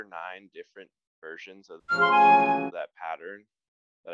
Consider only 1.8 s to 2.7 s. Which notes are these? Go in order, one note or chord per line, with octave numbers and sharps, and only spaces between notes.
C#3 F3 A3 F6
C6
G#5
E3 G#3 C#4 F#4